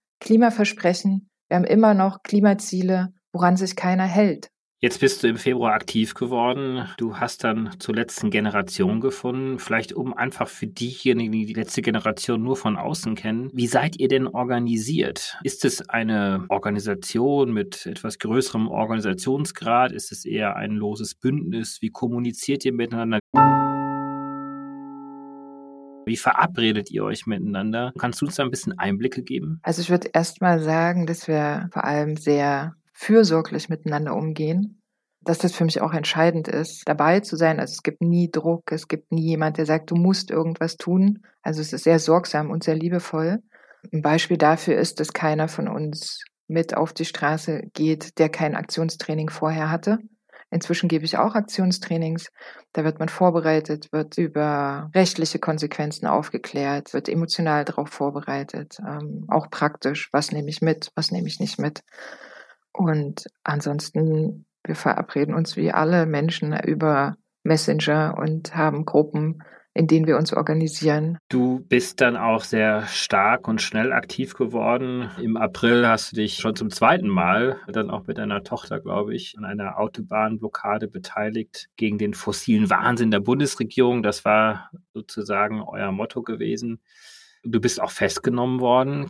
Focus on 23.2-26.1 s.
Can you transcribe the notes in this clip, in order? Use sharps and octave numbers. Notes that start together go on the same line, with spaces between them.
C#3 A5 E6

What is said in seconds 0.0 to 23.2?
Klimaversprechen, wir haben immer noch Klimaziele, woran sich keiner hält. Jetzt bist du im Februar aktiv geworden. Du hast dann zur letzten Generation gefunden. Vielleicht um einfach für diejenigen, die die letzte Generation nur von außen kennen. Wie seid ihr denn organisiert? Ist es eine Organisation mit etwas größerem Organisationsgrad? Ist es eher ein loses Bündnis? Wie kommuniziert ihr miteinander?